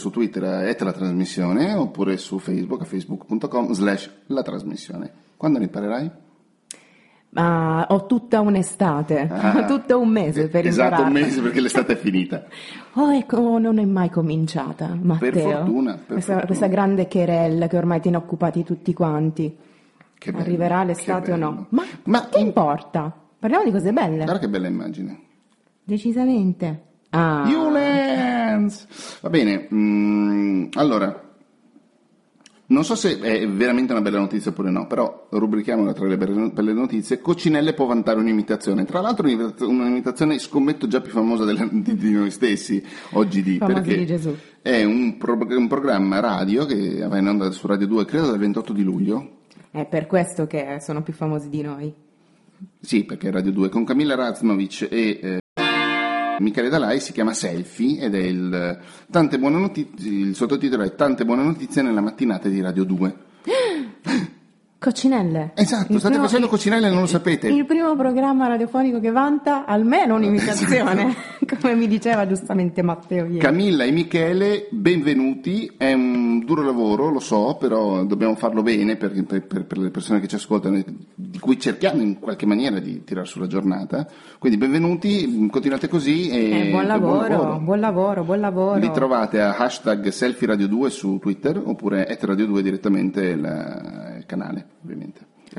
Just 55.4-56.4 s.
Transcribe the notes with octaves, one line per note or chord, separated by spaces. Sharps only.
A#3 D4 F4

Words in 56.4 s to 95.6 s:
Michele Dalai si chiama Selfie ed è il, tante buone notizie, il sottotitolo è Tante buone notizie nella mattinata di Radio 2. Coccinelle. Esatto, Il state primo- facendo coccinelle e non lo sapete. Il primo programma radiofonico che vanta almeno un'imitazione, come mi diceva giustamente Matteo ieri. Camilla e Michele, benvenuti, è un duro lavoro, lo so, però dobbiamo farlo bene per, per- per- le persone che ci ascoltano, di cui cerchiamo in qualche maniera di tirare sulla giornata. Quindi benvenuti, continuate così e, Eh, buon e lavoro, buon lavoro, buon lavoro. Li trovate a hashtag selfie radio 2 su Twitter oppure at radio 2 direttamente il canale, ovviamente. E